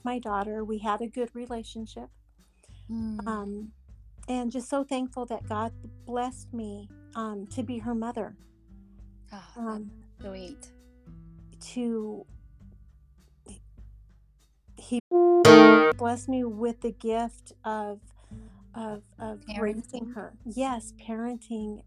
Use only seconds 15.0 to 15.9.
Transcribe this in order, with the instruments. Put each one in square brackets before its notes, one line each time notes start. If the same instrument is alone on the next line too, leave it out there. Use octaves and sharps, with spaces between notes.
[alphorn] F4
[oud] D#3 [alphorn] A3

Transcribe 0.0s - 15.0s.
my daughter. We had a good relationship. Mm. Um, and just so thankful that God blessed me um, to be her mother. Oh, um, sweet. To he